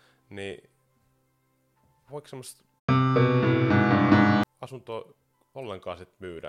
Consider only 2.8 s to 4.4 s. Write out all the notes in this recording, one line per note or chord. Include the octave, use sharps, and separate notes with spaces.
C3
B2
A2
G#2
G2
G#2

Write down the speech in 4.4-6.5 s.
asuntoa ollenkaan sitten myydä?